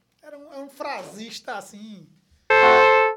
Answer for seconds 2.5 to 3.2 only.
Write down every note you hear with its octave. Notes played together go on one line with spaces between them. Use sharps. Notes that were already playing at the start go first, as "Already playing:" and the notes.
Already playing: A4 C5
A3 C4 F#4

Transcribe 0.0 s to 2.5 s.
era um, era um frasista assim.